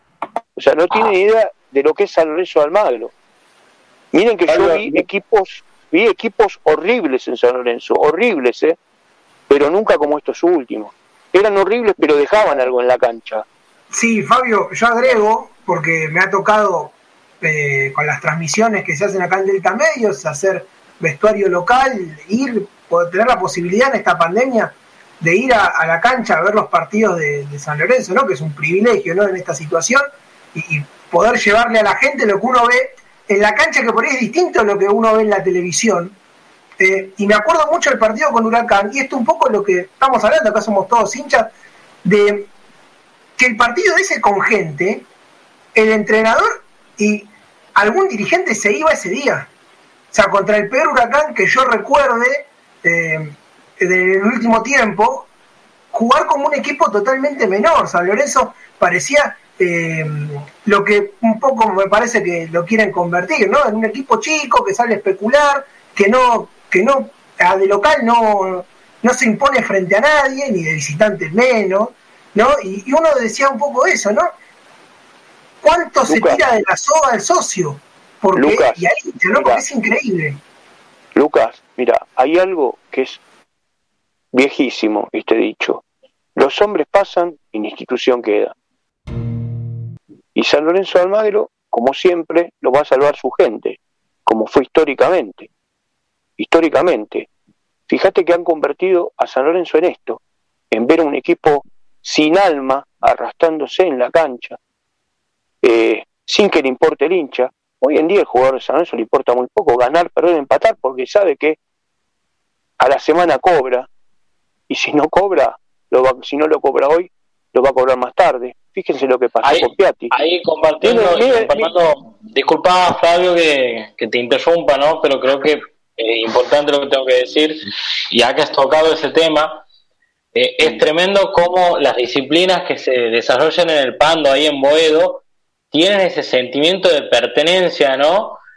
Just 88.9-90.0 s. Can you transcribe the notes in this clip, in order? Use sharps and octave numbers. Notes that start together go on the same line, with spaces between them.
A#2 D#3